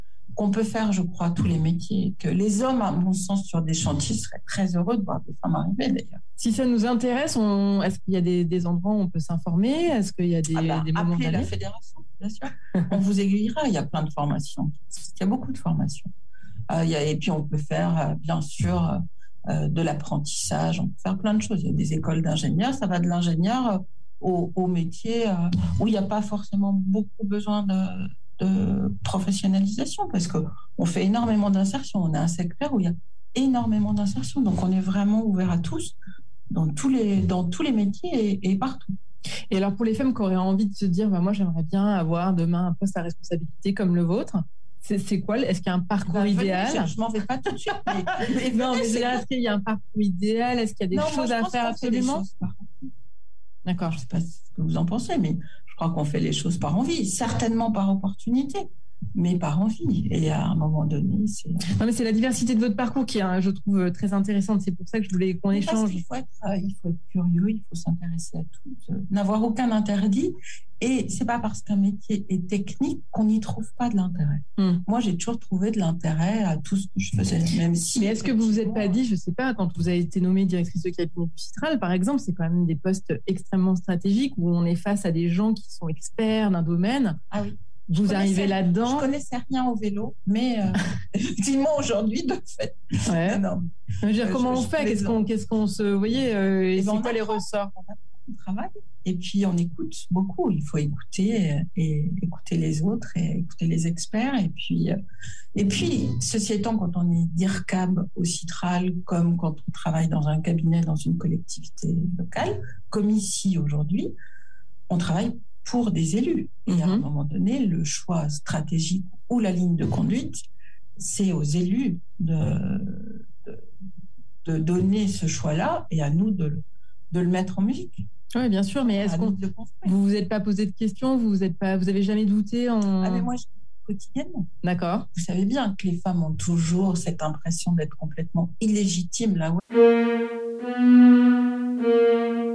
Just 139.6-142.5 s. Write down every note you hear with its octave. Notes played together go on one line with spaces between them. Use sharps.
A#3
B3
A#3